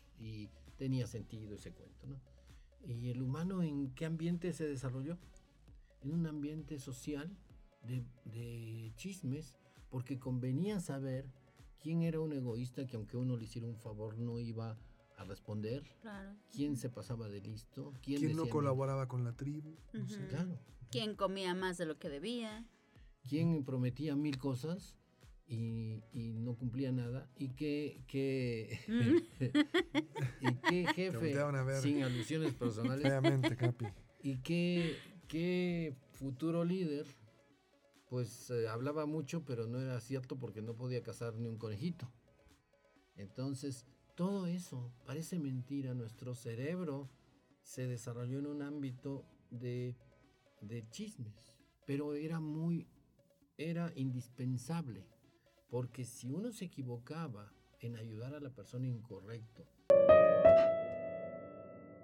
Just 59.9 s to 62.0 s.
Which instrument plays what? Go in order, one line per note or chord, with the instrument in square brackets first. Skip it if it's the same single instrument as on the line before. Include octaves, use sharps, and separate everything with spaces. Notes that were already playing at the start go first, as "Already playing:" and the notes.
Already playing: [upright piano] C#5 D5
D#5
E5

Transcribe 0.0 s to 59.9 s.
Y tenía sentido ese cuento, ¿no? ¿Y el humano en qué ambiente se desarrolló? En un ambiente social de, de chismes, porque convenía saber quién era un egoísta que aunque uno le hiciera un favor no iba a responder, Claro. quién se pasaba de listo, quién, ¿Quién no colaboraba con la tribu? No sé. Ujú. Claro, ¿Quién comía más de lo que debía? quién prometía mil cosas y, y no cumplía nada y qué, qué, y qué jefe, sin alusiones personales, Capi. y qué, qué futuro líder, pues eh, hablaba mucho, pero no era cierto porque no podía cazar ni un conejito. Entonces, todo eso parece mentira. Nuestro cerebro se desarrolló en un ámbito de, de chismes, pero era muy, era indispensable, porque si uno se equivocaba en ayudar a la persona incorrecto,